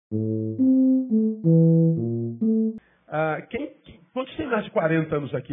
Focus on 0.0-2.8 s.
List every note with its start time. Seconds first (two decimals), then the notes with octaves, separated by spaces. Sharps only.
0.12 A2
0.59 C4
1.11 A3
1.45 E3
1.97 A#2
2.42 A3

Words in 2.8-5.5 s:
Ah, quem, quantos tem mais de 40 anos aqui?